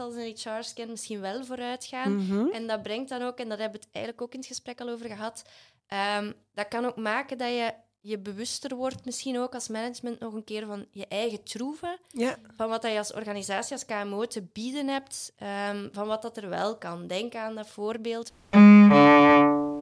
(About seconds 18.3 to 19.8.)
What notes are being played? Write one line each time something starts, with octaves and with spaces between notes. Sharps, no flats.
G#3
D3